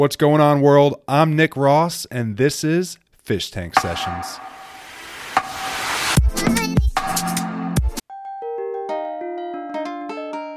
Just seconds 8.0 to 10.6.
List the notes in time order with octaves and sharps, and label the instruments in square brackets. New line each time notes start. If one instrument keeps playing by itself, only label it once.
[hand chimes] G5
G5
A#4
G4
G5
[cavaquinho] D#4 [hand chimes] F5
[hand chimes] F5
F4
F5
D4
[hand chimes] D4 [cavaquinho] D#4
[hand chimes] D4 [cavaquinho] F4
[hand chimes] D4
[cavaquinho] A4
[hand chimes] D#5
[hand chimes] D4 [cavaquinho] A#4